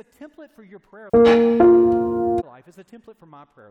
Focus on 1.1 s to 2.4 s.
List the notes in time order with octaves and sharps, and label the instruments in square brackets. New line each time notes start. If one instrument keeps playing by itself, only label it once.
[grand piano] A#3
F4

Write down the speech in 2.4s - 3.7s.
life, it's a template for my prayer